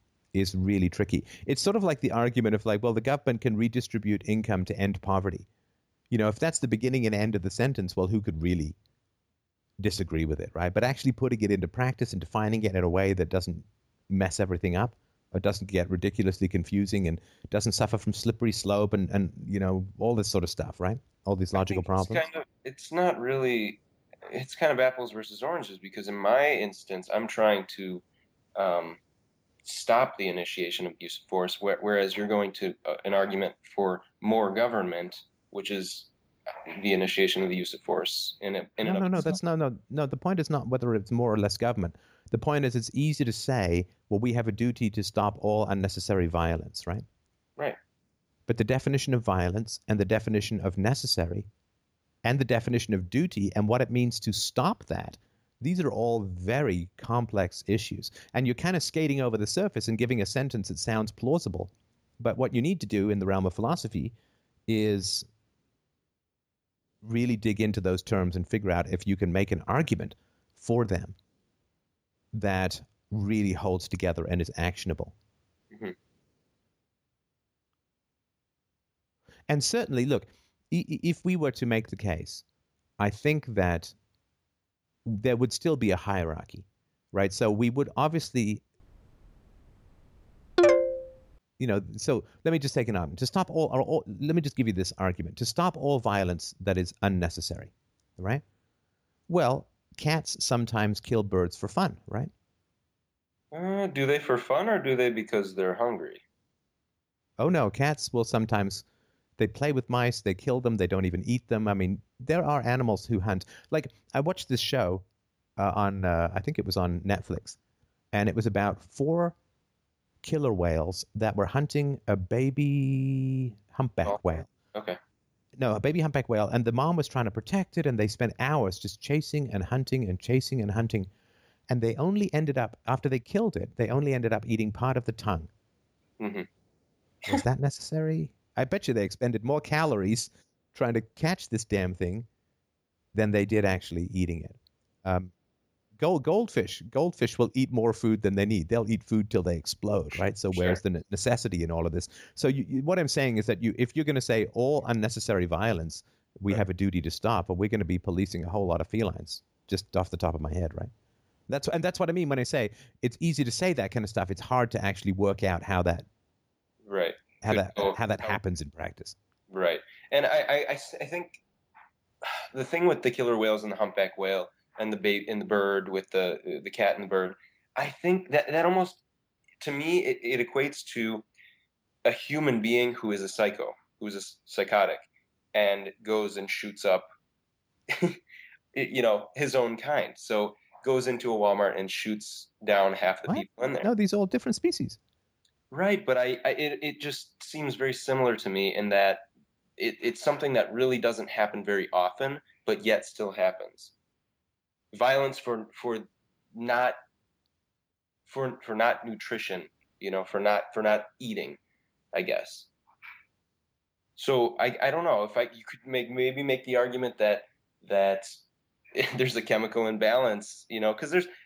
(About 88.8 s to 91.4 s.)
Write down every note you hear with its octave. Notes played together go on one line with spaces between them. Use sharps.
F4
D5
C5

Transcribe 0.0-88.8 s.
is really tricky. It's sort of like the argument of like, well, the government can redistribute income to end poverty. You know, if that's the beginning and end of the sentence, well, who could really disagree with it, right? But actually putting it into practice and defining it in a way that doesn't mess everything up or doesn't get ridiculously confusing and doesn't suffer from slippery slope and, and you know, all this sort of stuff, right? All these logical problems. It's, kind of, it's not really, it's kind of apples versus oranges because in my instance, I'm trying to um, stop the initiation of use of force, whereas you're going to uh, an argument for more government, which is the initiation of the use of force. In, a, in no, no, no. That's no, no, no. The point is not whether it's more or less government. The point is, it's easy to say, well, we have a duty to stop all unnecessary violence, right? Right. But the definition of violence and the definition of necessary and the definition of duty and what it means to stop that these are all very complex issues. And you're kind of skating over the surface and giving a sentence that sounds plausible. But what you need to do in the realm of philosophy is really dig into those terms and figure out if you can make an argument for them that really holds together and is actionable. Mm-hmm. And certainly, look, if we were to make the case, I think that there would still be a hierarchy, right? So we would obviously,